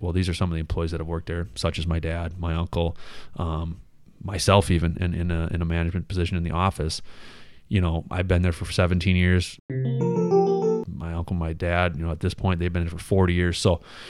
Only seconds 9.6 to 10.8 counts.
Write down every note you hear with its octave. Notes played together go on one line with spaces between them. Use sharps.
C3
A#3
F3 A#4
F3 A4
F3 G4
A#3 G4
F3 A4